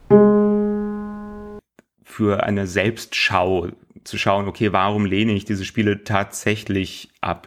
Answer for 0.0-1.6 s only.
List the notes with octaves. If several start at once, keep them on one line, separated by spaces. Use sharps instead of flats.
G#3